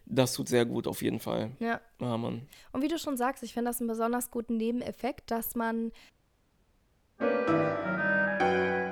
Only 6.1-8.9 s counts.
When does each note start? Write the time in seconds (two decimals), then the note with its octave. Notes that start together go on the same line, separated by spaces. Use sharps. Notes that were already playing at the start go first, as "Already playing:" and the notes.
7.20 A3 A#3 C#4 D4 G4 A#4 B4
7.47 G#1 D4 E4 E6
7.84 F#3 A#4
7.98 G3 D#4
8.27 G#5
8.40 F#2 F#4 B4 F#5 G5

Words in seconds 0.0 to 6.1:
Das tut sehr gut auf jeden Fall. Ja. Ja, Mann. Und wie du schon sagst, ich finde das einen besonders guten Nebeneffekt, dass man